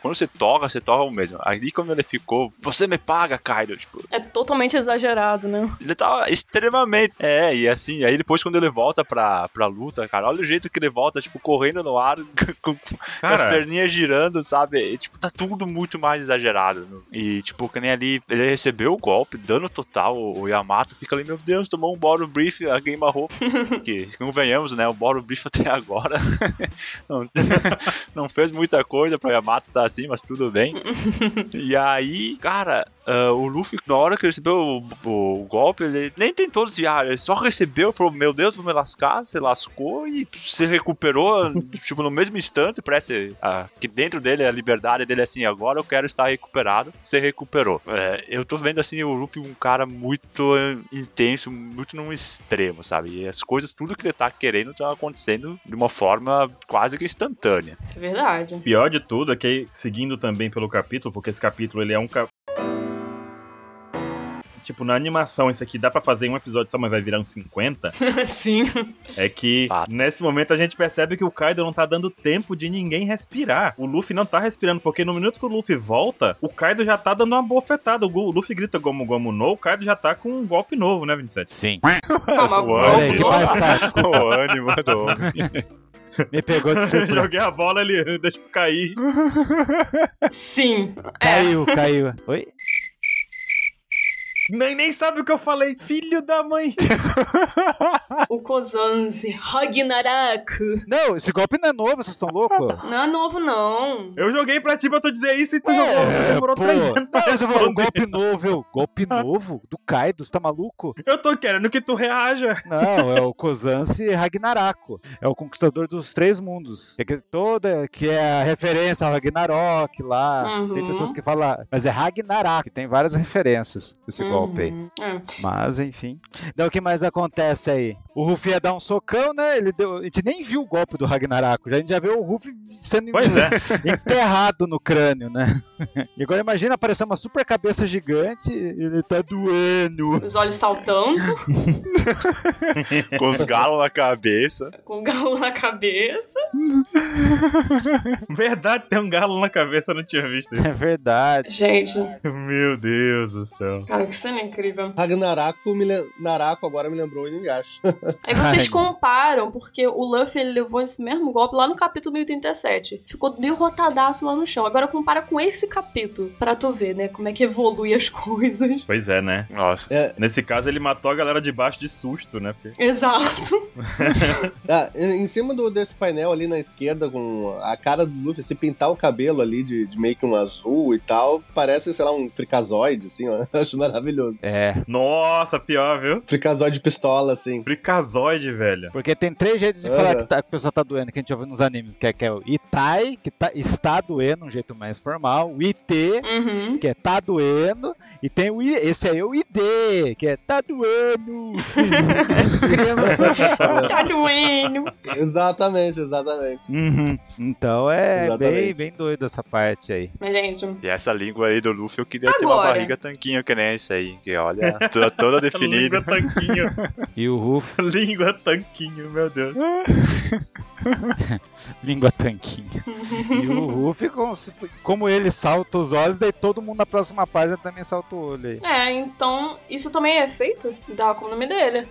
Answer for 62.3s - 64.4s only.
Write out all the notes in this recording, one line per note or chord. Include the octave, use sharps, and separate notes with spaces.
C#5
A2 G3 B3 E4 D5
E2 C#3 E3 B3